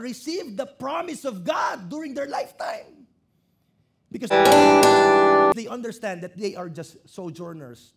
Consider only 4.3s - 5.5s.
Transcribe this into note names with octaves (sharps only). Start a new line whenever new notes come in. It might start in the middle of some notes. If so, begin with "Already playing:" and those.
Already playing: G#2 E3 G3
C#4
D4
D4